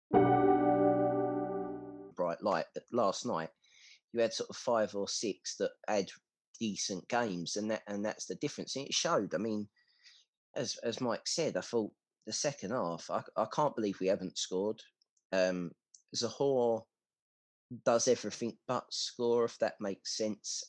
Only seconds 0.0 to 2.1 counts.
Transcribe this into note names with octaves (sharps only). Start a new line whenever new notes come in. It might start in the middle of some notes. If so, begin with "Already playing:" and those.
B1 D4 G4 F#5